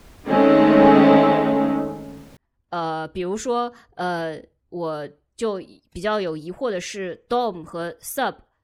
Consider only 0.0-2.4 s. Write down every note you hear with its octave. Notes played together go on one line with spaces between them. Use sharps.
D#3 G#3 A3 C4 C#4 D#4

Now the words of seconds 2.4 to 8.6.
呃，比如说呃，我就 比较有疑惑的是 dom 和 sub。